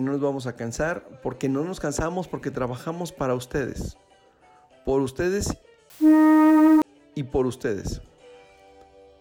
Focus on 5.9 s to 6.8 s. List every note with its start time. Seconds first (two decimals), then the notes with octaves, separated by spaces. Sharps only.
6.01 D#4